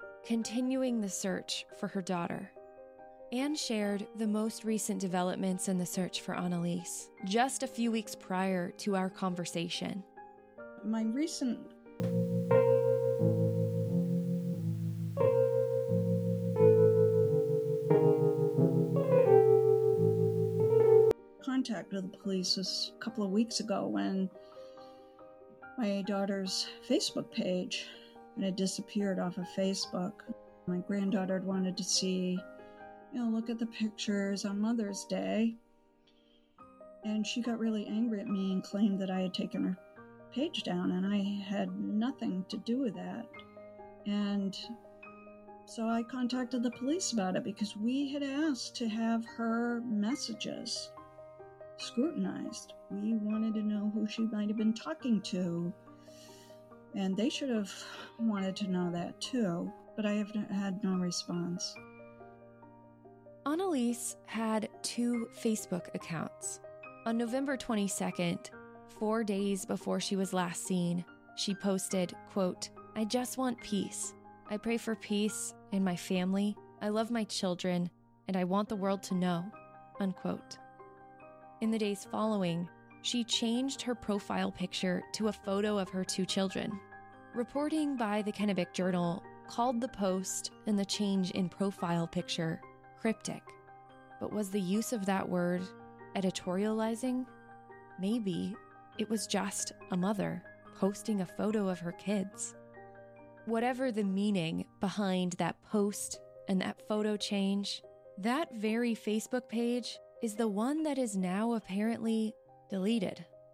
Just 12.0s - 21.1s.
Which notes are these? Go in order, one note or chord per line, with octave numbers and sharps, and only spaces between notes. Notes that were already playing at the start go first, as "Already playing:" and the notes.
Already playing: A#2 F3 A#4 C5
B2 A#4 C5
A2 E3
C3 F3
A2 E3
C#5
B2 A#4 C5
A2 F3
A2 E3 A4 B4
C3 D#3
C3 D#3 G#4 A#4
C3 E3
C#5
C5
B4
A#4
B2 G4 A4
A2 E3
B2 A4
A#4
G4 A4